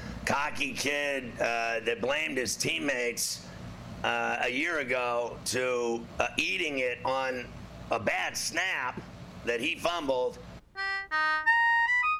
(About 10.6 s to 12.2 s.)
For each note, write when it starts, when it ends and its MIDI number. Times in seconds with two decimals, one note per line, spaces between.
10.76 10.99 67
11.11 11.39 63
11.46 11.85 82
11.87 12.02 83
12.03 12.14 87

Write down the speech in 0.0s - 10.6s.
cocky kid uh, that blamed his teammates uh, a year ago to uh, eating it on a bad snap that he fumbled,